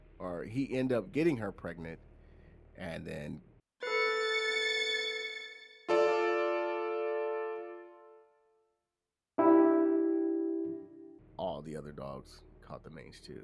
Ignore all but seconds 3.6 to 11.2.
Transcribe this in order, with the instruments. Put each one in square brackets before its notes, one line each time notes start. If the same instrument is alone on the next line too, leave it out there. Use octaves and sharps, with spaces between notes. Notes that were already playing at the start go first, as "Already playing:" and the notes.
[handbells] A4 B4 [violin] A6 C#7
[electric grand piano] F4 A4 D5
[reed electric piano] D4 E4 G4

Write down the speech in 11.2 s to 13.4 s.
all the other dogs caught the mange too.